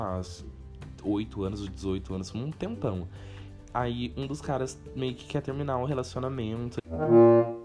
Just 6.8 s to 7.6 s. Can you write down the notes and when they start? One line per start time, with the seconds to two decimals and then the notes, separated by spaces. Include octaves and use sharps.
6.87 E2
6.96 D#3
7.05 A#2